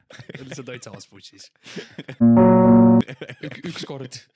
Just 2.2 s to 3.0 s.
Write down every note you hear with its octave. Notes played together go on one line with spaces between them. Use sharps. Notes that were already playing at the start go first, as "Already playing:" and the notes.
Already playing: A#2
F#3
A#2